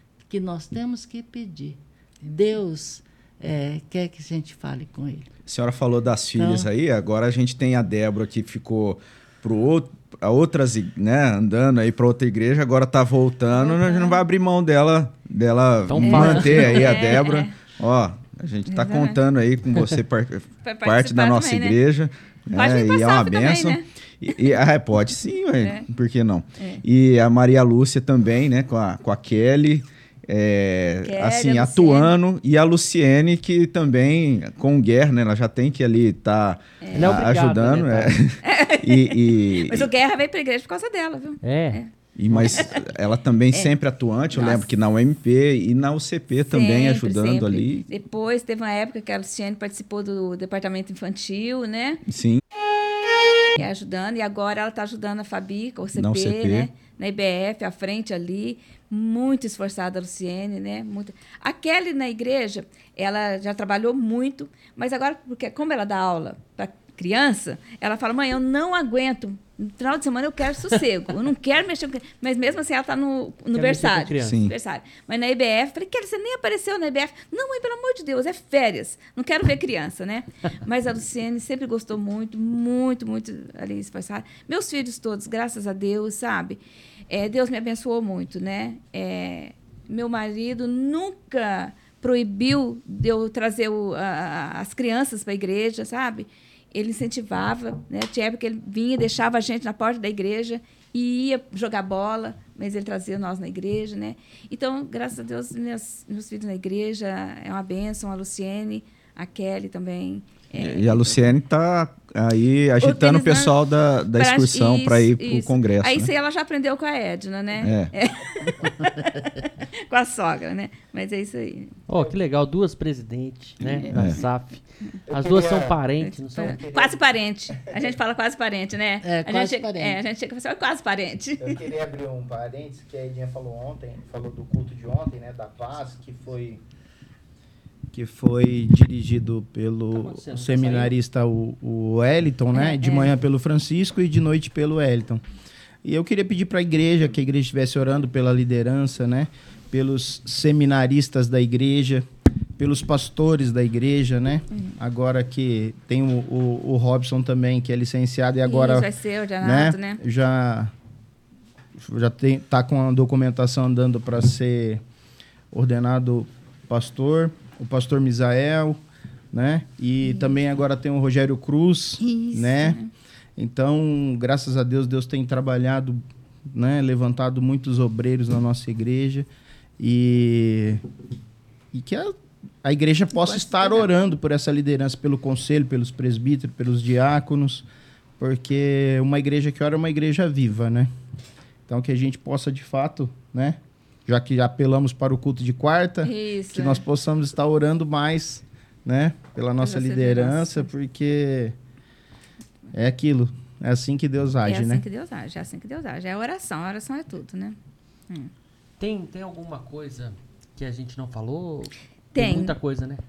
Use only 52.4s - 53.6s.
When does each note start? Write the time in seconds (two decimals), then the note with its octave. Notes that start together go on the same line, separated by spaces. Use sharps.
52.54 G#4
53.05 A#4